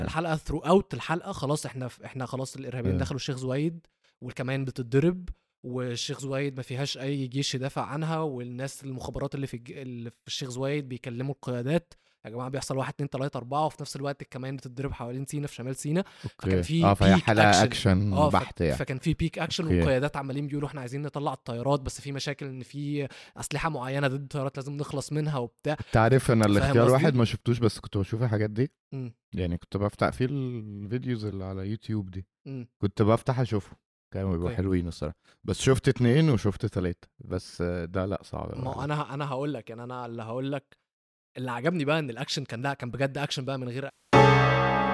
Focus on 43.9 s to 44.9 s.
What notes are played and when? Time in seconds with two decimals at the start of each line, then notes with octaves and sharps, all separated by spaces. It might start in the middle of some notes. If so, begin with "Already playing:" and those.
44.13 C2 C#4 G#4 A4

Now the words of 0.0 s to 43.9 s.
الحلقة throughout الحلقة خلاص إحنا إحنا خلاص الإرهابيين آه. دخلوا الشيخ زويد والكماين بتتضرب والشيخ زويد ما فيهاش أي جيش يدافع عنها والناس المخابرات اللي في الج... اللي في الشيخ زويد بيكلموا القيادات يا جماعة بيحصل واحد اتنين تلاتة أربعة وفي نفس الوقت الكماين بتتضرب حوالين سينا في شمال سينا فكان في آه فهي حلقه action. action ف- بحت يعني فكان في peak action okay. والقيادات عمالين بيقولوا إحنا عايزين نطلع الطيارات بس في مشاكل إن في أسلحة معينة ضد الطيارات لازم نخلص منها وبتاع أنت عارف أنا الاختيار؟ واحد ما شفتوش بس كنت بشوف الحاجات دي مم. يعني كنت بفتح في ال videos اللي على يوتيوب دي مم. كنت بفتح اشوفهم كانوا بيبقوا. حلوين الصراحة بس شفت اتنين وشفت تلاتة بس ده لأ صعب ما أنا أنا هقول لك يعني أنا اللي هقول لك اللي عجبني بقى إن الأكشن كان لأ كان بجد أكشن بقى من غير